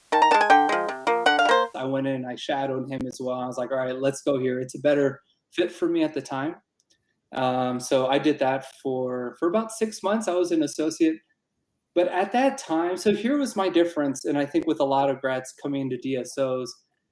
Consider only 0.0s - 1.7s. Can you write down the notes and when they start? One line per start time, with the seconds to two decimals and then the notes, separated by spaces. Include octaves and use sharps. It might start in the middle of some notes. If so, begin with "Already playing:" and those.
0.12 D#3 A5
0.22 A#5
0.31 G#3 B3 A5
0.41 G#5
0.50 D3 G5
0.69 F3 G#3
0.88 C3
1.07 F3 A#3
1.26 D3 F#5
1.39 F5
1.45 G3
1.49 A#3 C5